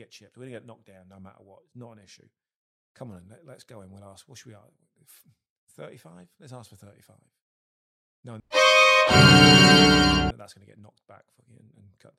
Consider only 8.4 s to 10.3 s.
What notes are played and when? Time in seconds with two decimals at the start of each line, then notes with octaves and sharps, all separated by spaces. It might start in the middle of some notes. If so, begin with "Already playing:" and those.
8.54 C5 D#5 C#6
9.10 C2 F#2 D3 F#4 F6 G6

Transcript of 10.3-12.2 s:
that that's going to get knocked back fucking and, cut